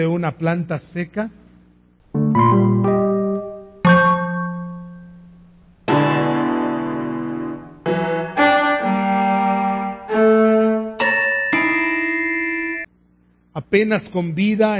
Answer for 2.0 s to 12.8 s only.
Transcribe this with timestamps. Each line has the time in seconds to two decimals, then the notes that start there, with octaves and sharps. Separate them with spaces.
2.14 D3 A3
2.35 A#2 B5 C6
2.52 G3
2.84 G4 D#5
3.85 F3 C#6 G6
5.88 E2 B2 D3 G#3 E4 A5
7.86 E3 F#3
8.37 D4 G5
8.81 G3 A#3
10.10 A3
11.00 C#5 A#5 B5 A6 A#6 E7
11.53 C#4 D#4 E4 C7 D7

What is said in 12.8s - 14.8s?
apenas con vida